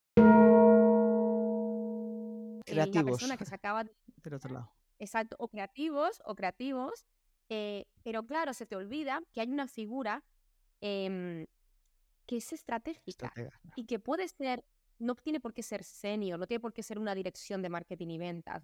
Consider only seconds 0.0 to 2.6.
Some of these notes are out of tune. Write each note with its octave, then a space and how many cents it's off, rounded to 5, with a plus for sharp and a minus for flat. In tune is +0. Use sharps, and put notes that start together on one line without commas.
A3 -25 A#4 +20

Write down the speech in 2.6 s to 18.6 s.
eh, la persona que se acaba de... Del otro lado. Exacto, o creativos, o creativos, eh, pero claro, se te olvida que hay una figura em, que es estratégica y que puede ser, no tiene por qué ser senior, no tiene por qué ser una dirección de marketing y ventas,